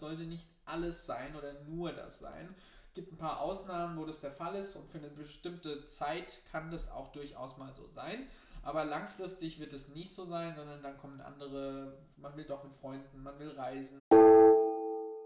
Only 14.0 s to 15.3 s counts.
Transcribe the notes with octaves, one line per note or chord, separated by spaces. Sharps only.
E4 A4 G5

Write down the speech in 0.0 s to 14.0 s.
sollte nicht alles sein oder nur das sein. Es gibt ein paar Ausnahmen, wo das der Fall ist und für eine bestimmte Zeit kann das auch durchaus mal so sein. Aber langfristig wird es nicht so sein, sondern dann kommen andere, man will doch mit Freunden, man will reisen,